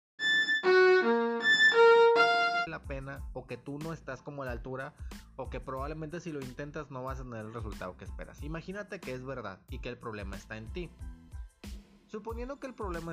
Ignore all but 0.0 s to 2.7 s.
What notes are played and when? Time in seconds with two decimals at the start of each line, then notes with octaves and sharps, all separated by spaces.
0.20 A6
0.63 F#4
1.04 A#3
1.42 A6
1.74 A#4
2.16 F5